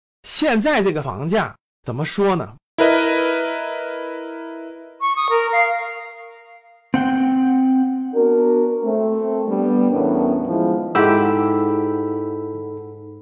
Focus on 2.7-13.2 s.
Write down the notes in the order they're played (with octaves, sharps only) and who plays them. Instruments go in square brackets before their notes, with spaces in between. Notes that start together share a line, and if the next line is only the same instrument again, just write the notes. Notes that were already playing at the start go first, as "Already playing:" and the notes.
[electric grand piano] E4 A#4 B4 D#5
[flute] C#6
D#6
A#4
F5
[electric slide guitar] C4 F#5 G5
[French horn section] B3 D4 F#4 A#4
A3 C4
G3 B3 D4
E2 A2 B3 C#4 D4 A#4
D#3 F3 G#3 B3 E4
[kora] G#2 G4 [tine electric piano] D#4 A4 B5 [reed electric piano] E4 F#5 E6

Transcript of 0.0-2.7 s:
现在这个房价怎么说呢？